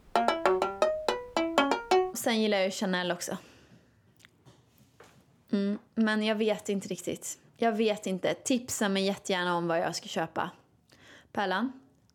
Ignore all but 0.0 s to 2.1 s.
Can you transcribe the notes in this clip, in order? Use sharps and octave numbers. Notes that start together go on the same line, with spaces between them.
A#3
E4
F#3
G3
D#5
B4
E4
C#4
A#4
F#4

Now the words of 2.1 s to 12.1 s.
Sen gillar jag ju Chanel också. Mm, men jag vet inte riktigt. Jag vet inte. Tipsa mig jättegärna om vad jag ska köpa. Pärlan?